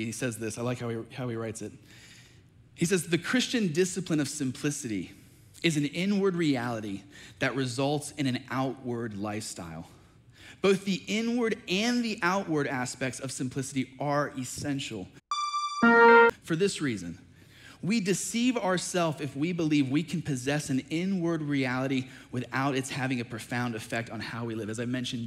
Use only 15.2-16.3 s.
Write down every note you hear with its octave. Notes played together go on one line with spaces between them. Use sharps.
D6
A#3 A#4
C5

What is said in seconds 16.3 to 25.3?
for this reason. We deceive ourselves if we believe we can possess an inward reality without its having a profound effect on how we live. As I mentioned